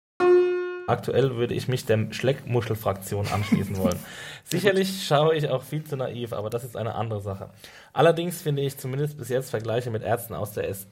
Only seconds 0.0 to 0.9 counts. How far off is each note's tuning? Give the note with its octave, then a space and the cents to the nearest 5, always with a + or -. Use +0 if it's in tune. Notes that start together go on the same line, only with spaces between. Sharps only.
F4 +45